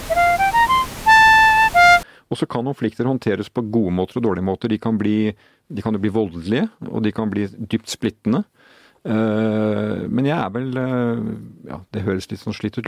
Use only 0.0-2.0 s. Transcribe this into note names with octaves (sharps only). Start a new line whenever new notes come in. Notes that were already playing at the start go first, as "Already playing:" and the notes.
E5
F5
G5
A#5
C6
A5
F5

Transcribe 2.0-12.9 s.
Og så kan konflikter håndteres på gode måter og dårlige måter. De kan, bli, de kan bli voldelige, og de kan bli dypt splittende. Eh, men jeg er vel eh, ja, Det høres litt sånn slitt ut.